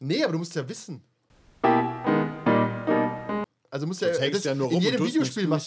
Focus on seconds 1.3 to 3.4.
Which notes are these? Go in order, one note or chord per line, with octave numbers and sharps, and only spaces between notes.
B2 A#3 E4 G4
D#3 G#3 B3
A#2 G3 A#3 D#4
B2 G3 A#3 D#4
G#3